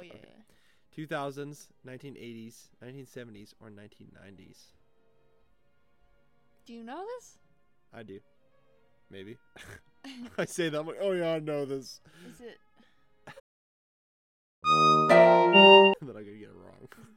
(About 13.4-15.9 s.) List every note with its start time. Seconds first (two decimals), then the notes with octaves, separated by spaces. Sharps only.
14.65 D#2 D#6
15.09 F3 A#4 D5 E5 G5
15.54 G3 A#5 F7